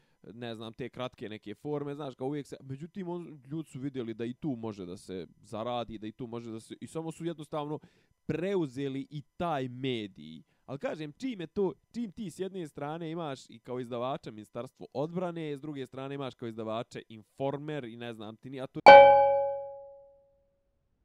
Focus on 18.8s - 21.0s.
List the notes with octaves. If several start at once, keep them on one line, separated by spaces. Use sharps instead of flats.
C#5 G#5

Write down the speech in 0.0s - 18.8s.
ne znam, te kratke neke forme, znaš, kao uvijek se, međutim, on, ljudi su vidjeli da i tu može da se zaradi, da i tu može da se, i samo su jednostavno preuzeli i taj mediji. Ali kažem, čim je to, čim ti s jedne strane imaš i kao izdavača ministarstvo odbrane, s druge strane imaš kao izdavače informer i ne znam ti ni, a to